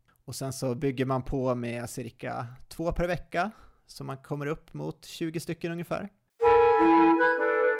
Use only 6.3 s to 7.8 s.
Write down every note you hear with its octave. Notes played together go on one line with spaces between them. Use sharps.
A4 A#4 G#5 B5
E4
B4 B5 F#6 G#6
D4 A4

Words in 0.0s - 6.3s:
Och sen så bygger man på med cirka två per vecka, så man kommer upp mot 20 stycken ungefär.